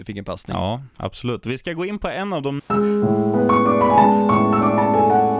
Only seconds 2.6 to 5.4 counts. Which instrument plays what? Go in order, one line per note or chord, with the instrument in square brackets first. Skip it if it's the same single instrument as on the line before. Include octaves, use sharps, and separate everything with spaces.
[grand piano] G#3 [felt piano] E6
[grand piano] A2
B3
[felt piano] C#6
[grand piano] D4 [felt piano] D6
[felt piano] B5
G#5
[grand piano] G#3 [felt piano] A5
[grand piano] A2 [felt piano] C#6
[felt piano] E6
[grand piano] D4 [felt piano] D6
[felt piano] A5
[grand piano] A4 [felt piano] G#5
[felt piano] F#5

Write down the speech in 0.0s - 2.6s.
fick en passning. Ja, absolut. Vi ska gå in på en av de